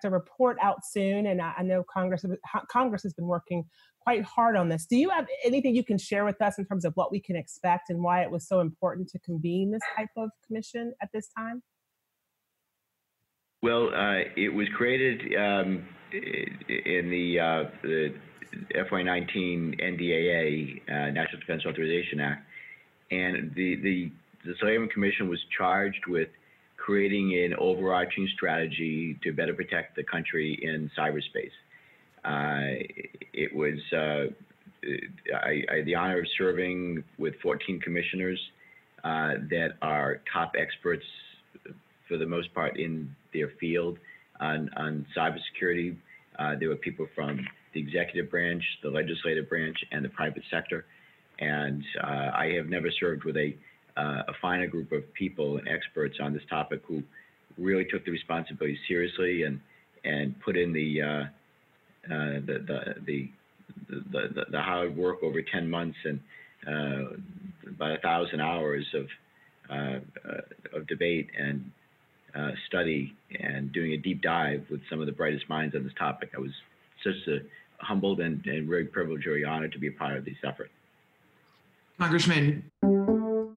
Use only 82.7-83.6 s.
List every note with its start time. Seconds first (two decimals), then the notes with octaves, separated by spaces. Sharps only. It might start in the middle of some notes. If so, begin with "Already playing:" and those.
82.83 G3
83.08 A3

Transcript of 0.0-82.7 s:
a report out soon, and I, I know Congress Congress has been working quite hard on this. Do you have anything you can share with us in terms of what we can expect and why it was so important to convene this type of commission at this time? Well, uh, it was created um, in the, uh, the FY19 NDAA, uh, National Defense Authorization Act, and the the the Solarium Commission was charged with creating an overarching strategy to better protect the country in cyberspace. Uh, it was uh, I, I, had the honor of serving with 14 commissioners uh, that are top experts for the most part in their field on, on cybersecurity. Uh, there were people from the executive branch, the legislative branch, and the private sector. And uh, I have never served with a, uh, a finer group of people and experts on this topic who really took the responsibility seriously and, and put in the uh, the, the, the, the, the hard work over 10 months and uh, about a thousand hours of, uh, of debate and study and doing a deep dive with some of the brightest minds on this topic. I was such a humbled and, and very privileged, very honored to be a part of this effort. Congressman,